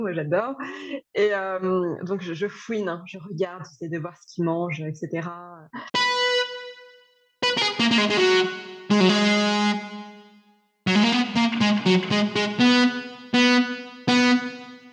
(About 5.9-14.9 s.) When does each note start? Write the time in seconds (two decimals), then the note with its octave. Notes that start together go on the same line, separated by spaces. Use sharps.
5.95 B4
7.43 B4
7.58 A#4
7.62 G#4
7.80 A#3
7.91 A#3
7.98 G#3
8.10 G#3
8.18 F#3
8.90 G#3
9.00 F#3
9.09 G#3
10.87 F#3
10.96 G#3
11.04 A#3
11.13 B3
11.37 A#3
11.61 G#3
11.86 F#3
12.11 G#3
12.36 G#3
12.60 B3
13.34 B3
14.08 B3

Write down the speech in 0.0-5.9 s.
Moi, j'adore. Et euh, donc, je, je fouine, hein, je regarde, j'essaie de voir ce qu'ils mangent, etc.